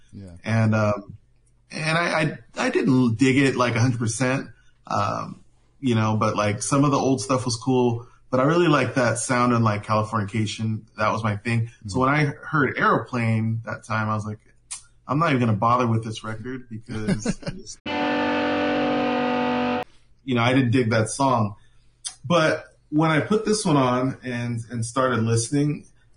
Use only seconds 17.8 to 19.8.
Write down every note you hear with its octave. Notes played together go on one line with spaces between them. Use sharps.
B3 D4